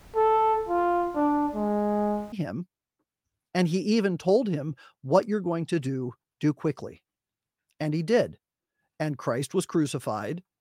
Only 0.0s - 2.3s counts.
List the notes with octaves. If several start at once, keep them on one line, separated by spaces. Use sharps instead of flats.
A4
F4
D4
G#3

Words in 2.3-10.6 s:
him and he even told him, What you're going to do, do quickly. And he did. And Christ was crucified,